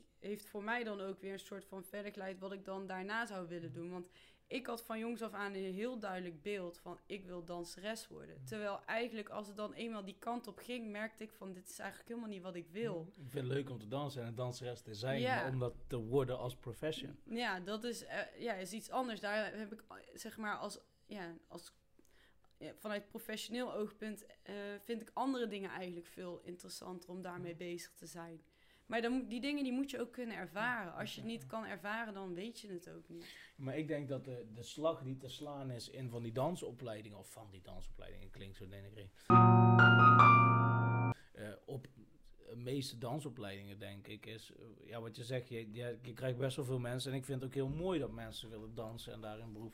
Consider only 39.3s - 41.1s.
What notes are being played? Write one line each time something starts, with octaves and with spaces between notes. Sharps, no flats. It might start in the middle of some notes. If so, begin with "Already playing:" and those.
Already playing: A#2 F#3 D#6
F6
D#6
D6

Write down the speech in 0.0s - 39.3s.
heeft voor mij dan ook weer een soort van verder geleid wat ik dan daarna zou willen doen. Want ik had van jongs af aan een heel duidelijk beeld van ik wil danseres worden. Terwijl eigenlijk als het dan eenmaal die kant op ging, merkte ik van dit is eigenlijk helemaal niet wat ik wil. Ik vind het leuk om te dansen en een danseres te zijn, Ja. maar om dat te worden als profession. Ja, dat is, eh, ja, is iets anders. Daar heb ik eh, zeg maar als, ja, als ja, vanuit professioneel oogpunt eh, vind ik andere dingen eigenlijk veel interessanter om daarmee bezig te zijn. Maar dan, die dingen die moet je ook kunnen ervaren. Als je het niet kan ervaren, dan weet je het ook niet. Maar ik denk dat de, de slag die te slaan is in van die dansopleidingen, of van die dansopleidingen, klinkt zo denigrerend,